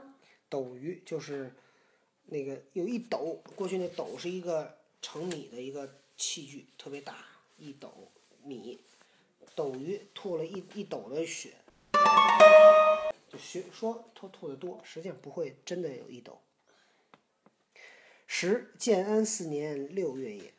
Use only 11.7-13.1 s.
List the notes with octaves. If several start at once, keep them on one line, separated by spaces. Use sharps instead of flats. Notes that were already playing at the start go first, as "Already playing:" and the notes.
D5
A5
C#6
A#5
D#5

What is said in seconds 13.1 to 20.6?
就学说吐吐的多，实际上不会真的有一斗。十建安四年六月也。